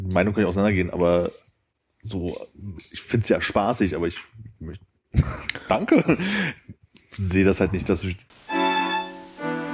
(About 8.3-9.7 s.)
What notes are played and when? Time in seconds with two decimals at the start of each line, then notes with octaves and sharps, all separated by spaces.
8.51 F#3 C#4 E4 A5
9.40 E3 B3 D4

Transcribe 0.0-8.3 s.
Meinung kann ich auseinandergehen, aber so, ich finde es ja spaßig, aber ich möchte Danke. Sehe das halt nicht, dass ich,